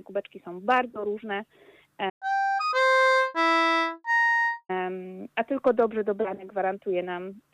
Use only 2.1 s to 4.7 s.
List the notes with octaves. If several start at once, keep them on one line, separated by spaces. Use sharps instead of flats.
G5
D#6
C5
E4
A#5